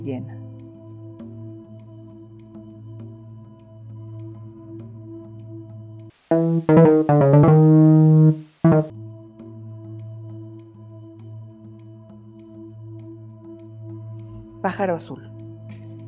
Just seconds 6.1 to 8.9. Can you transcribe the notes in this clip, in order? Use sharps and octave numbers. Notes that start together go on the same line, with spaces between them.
E3
D#3
E3
D#3
D3
C#3
D3
E3
D#3
E3
D#3